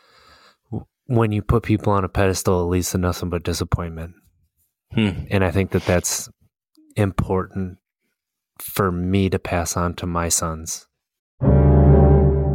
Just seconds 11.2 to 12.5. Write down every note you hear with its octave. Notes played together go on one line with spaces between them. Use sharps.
D2 C#3 G3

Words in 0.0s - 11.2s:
when you put people on a pedestal, it leads to nothing but disappointment. Hmm. And I think that that's important for me to pass on to my sons.